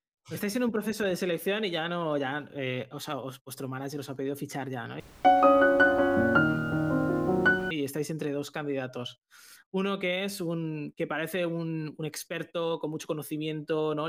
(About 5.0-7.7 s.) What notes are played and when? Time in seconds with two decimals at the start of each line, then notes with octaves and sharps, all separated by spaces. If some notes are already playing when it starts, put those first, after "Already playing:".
5.25 C#4 F#5
5.43 C#4 D#6
5.61 F4 F#6
5.80 F4 F#6
5.98 C#4
6.17 A#2
6.35 D#3 F6
6.53 D#3
6.72 D#3
6.91 C4
7.09 F4
7.27 F#3
7.46 F#6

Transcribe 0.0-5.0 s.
Estáis en un proceso de selección y ya no, ya, eh, o sea, os- vuestro manager os ha pedido fichar ya, ¿no?